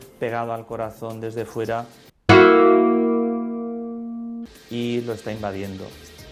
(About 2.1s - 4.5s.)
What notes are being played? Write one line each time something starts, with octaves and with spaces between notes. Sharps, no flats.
A#3 E4 F#4